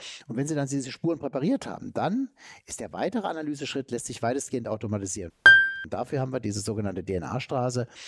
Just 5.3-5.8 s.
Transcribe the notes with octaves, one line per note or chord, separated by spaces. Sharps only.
G6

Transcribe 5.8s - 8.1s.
Und dafür haben wir diese sogenannte DNA-Straße,